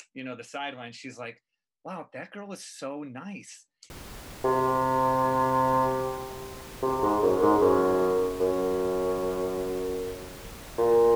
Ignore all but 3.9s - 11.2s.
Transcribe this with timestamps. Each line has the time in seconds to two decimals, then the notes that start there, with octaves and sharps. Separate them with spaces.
4.44 C3
6.82 C3
7.02 G#2
7.22 F#2
7.41 G#2
7.61 F#2
8.40 F#2
10.78 A#2